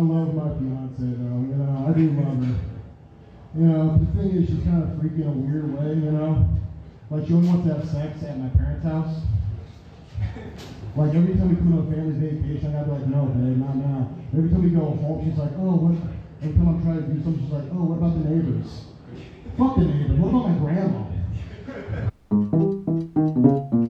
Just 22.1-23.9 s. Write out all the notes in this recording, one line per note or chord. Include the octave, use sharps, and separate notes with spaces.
G#2
E3
G3
E3
D#3
B2
C#3
A#2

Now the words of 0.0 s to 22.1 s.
I love my fiance though, you know, I do love her. You know, the thing is she's kind of freaky in a weird way, you know? Like she only wants to have sex at my parents' house. Like every time we come to a family vacation, I gotta be like, no, babe, not now. Every time we go home, she's like, oh, what? Every time I'm trying to do something, she's like, oh, what about the neighbors? Fuck the neighbors. What about my grandma?